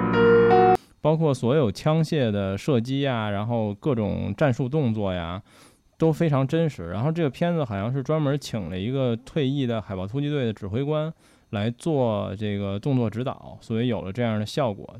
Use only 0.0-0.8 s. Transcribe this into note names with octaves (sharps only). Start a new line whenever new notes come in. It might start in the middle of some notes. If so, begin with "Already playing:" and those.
Already playing: A#1 A#2 F#3 B4
A#4
F#4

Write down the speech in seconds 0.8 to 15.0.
包括所有枪械的射击呀，然后各种战术动作呀。都非常真实，然后这个片子好像是专门请了一个退役的海豹突击队的指挥官来做这个动作指导，所以有了这样的效果。